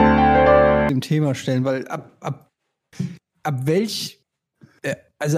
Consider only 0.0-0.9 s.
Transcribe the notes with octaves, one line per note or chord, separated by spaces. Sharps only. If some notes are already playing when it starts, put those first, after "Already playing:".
Already playing: D2 D3 C4 A5
G5
C5
D5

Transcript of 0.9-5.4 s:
dem Thema stellen? Weil ab, ab, ab welch, äh, also